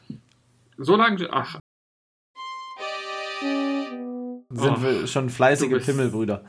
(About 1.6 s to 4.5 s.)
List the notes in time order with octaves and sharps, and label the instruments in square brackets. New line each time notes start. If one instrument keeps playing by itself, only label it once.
[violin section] C6
G4 D5 D#5
[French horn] C#4
B3